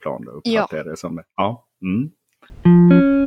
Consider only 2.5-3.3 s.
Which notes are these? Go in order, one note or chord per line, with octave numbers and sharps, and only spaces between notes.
F3
C#4